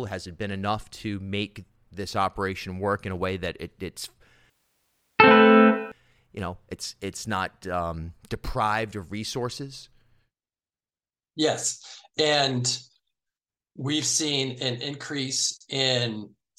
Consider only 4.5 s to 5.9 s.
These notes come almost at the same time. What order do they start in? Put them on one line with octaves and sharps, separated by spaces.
A4 C4 A3 B4